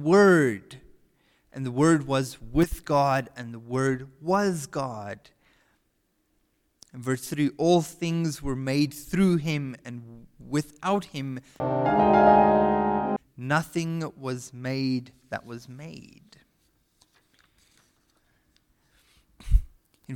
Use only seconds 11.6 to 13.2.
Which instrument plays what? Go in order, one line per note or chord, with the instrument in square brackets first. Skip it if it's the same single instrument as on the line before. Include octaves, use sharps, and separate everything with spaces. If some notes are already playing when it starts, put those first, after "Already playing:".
Already playing: [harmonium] C3 D#3 D4
[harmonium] D2 D3 G#3 D#4 [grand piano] F5 G#5
[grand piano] D#5 G5
F5 G#5
D#5 G5
[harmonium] G#3 C4